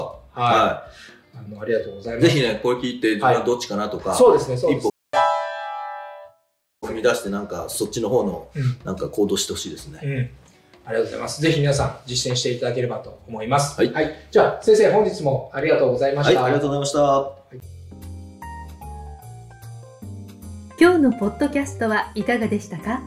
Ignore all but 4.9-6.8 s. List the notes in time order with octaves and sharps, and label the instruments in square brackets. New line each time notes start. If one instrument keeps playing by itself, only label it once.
[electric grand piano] D5 E5 G5 G#5 B5 E6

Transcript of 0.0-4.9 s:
はい、はあのありがとうございい。ます。ぜひね、これ聞いて自分はどっちかなとか、そうですね、そうですね。